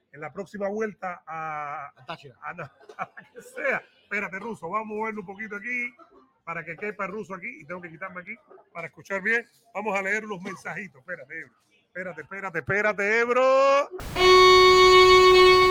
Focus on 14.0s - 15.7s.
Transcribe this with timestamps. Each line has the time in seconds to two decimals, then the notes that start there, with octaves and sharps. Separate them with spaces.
14.17 F#4
15.33 F#4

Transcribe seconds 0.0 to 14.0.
En la próxima vuelta a, a, a la que sea. Espérate, Ruso, vamos a moverlo un poquito aquí para que quepa el ruso aquí y tengo que quitarme aquí para escuchar bien. Vamos a leer los mensajitos. Espérate, Ebro. Espérate, espérate, espérate, Ebro.